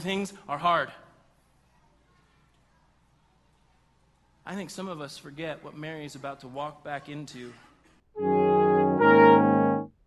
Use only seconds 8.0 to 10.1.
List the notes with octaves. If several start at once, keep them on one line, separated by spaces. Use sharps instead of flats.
F#2 D#3 F#3 C#4 G#4
G#2 D#3 A#3 C#4 A#4